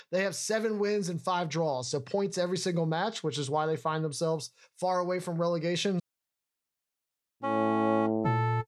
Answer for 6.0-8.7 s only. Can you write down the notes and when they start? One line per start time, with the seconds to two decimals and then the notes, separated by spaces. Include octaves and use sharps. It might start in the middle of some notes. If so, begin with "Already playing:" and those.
7.43 A2 C#4
8.25 A#2 A4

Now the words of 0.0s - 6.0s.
they have seven wins and five draws. So points every single match, which is why they find themselves far away from relegation,